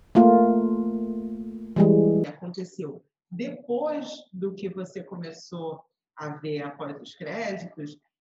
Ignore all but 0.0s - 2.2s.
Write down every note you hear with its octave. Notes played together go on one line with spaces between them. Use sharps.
A3 A#3 F4
E3 G3 G#3